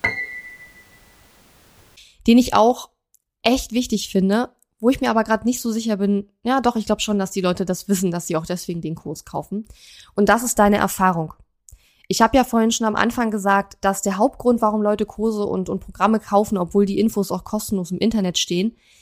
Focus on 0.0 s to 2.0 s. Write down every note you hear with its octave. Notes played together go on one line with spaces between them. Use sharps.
B6 C7